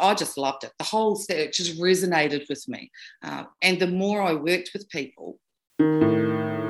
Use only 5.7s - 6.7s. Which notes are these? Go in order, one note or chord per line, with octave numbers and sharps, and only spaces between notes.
D#3
A2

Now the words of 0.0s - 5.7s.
I just loved it. The whole thing just resonated with me. Uh, and the more I worked with people,